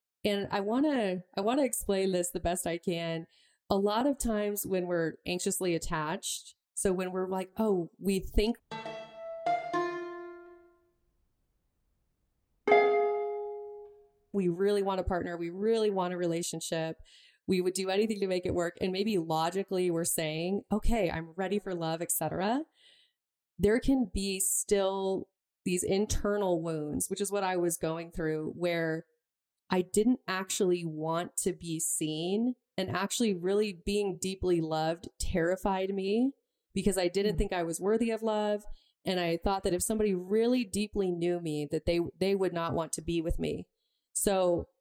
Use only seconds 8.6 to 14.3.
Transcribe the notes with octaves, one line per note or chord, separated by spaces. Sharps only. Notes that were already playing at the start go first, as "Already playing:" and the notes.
A3
E5
F5
F4
G#4 F5